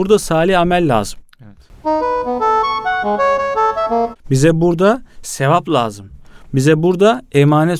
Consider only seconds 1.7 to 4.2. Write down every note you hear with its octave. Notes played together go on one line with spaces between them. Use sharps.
D#4
B4
B3
A4
C#6
F#5
G#3
C#5
C#5
A4
E5
A#3